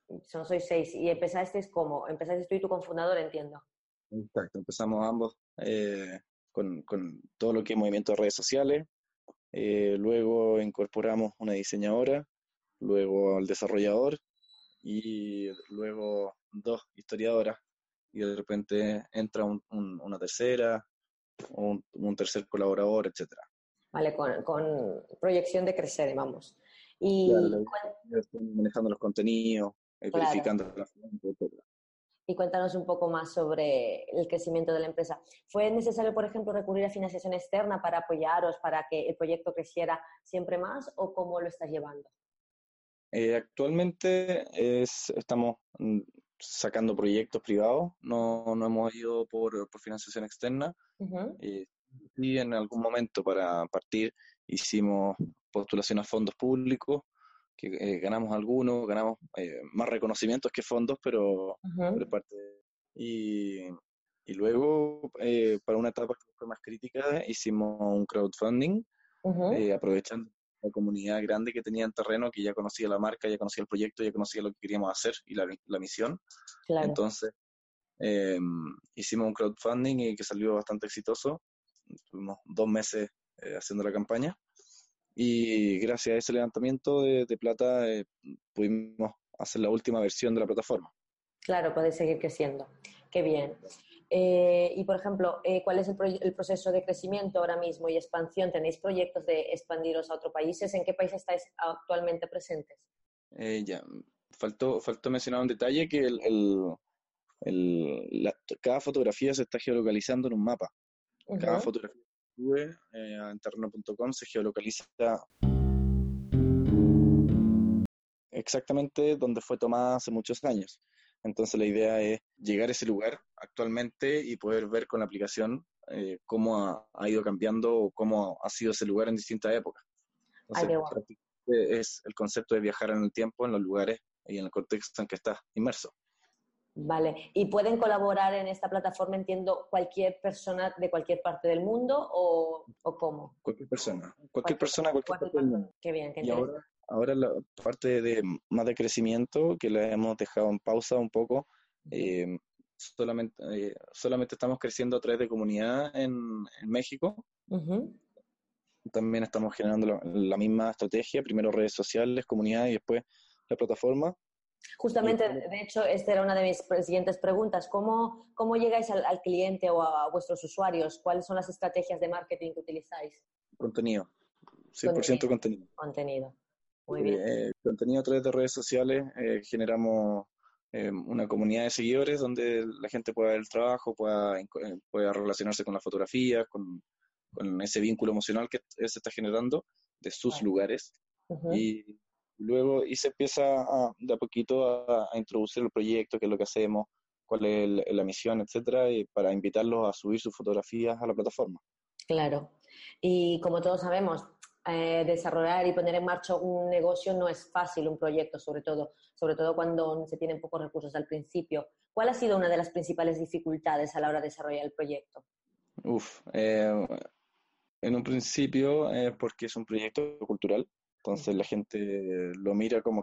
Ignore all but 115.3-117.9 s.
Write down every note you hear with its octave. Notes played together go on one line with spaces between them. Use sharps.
C2
F1 C3
D2 G#2
F#2 A2